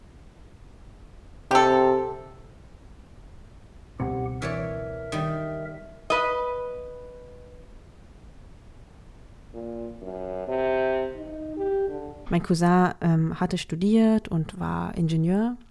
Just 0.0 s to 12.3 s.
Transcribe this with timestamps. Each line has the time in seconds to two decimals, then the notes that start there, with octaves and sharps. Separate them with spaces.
1.51 C3 G4 A4
4.00 C#2 B2 C4 G4 F#5
4.42 E3 A#4 C#5 D5 E5
5.12 D#3 G3
6.10 B4 D#5
9.54 A#2
10.02 F#2
10.48 C3
11.16 D#4
11.57 G4
11.89 D3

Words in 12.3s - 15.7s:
mein Cousin ähm, hatte studiert und war Ingenieur.